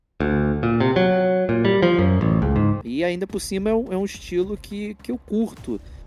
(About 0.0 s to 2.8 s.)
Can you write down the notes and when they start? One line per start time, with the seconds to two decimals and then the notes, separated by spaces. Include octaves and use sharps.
0.20 D2
0.63 A#2
0.80 C3
0.96 F#3
1.49 A#2
1.65 G3
1.83 F3
1.99 F#2
2.21 A1
2.42 C#2
2.56 G#2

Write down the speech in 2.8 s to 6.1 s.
E ainda por cima é um, é um, estilo que, que eu curto,